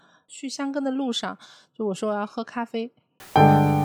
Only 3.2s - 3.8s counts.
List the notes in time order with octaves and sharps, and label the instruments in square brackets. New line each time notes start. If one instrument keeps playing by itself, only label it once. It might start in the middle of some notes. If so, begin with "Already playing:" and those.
[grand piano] G2 D3 G#3 D4 G5